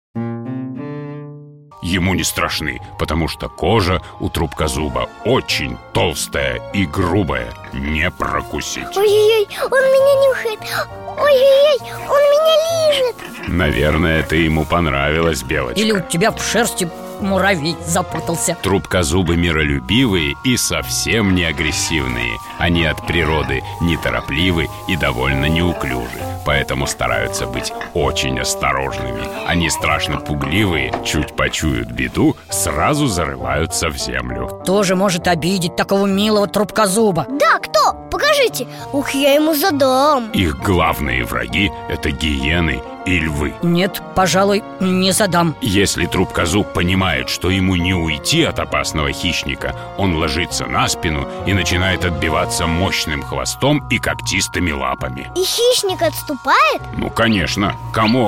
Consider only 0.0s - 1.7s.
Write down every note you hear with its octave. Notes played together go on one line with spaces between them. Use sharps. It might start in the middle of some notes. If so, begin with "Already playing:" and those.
A#2
C3
D3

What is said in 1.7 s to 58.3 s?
ему не страшны, потому что кожа у трубкозуба очень толстая и грубая, не прокусить. Ой-ой-ой, он меня нюхает Ой-ой-ой, он меня лижет Наверное, это ему понравилось, Белочка. Или у тебя в шерсти муравей запутался Трубкозубы миролюбивые и совсем не агрессивные. Они от природы неторопливы и довольно неуклюжи, поэтому стараются быть очень осторожными. Они страшно пугливые, чуть почуют беду, сразу зарываются в землю. Тоже может обидеть такого милого трубкозуба Да, кто? Покажите Ух, я ему задам Их главные враги– это гиены и львы. Нет, пожалуй, не задам Если трубкозуб понимает, что ему не уйти от опасного хищника, он ложится на спину и начинает отбиваться мощным хвостом и когтистыми лапами. И хищник отступает? Ну, конечно, кому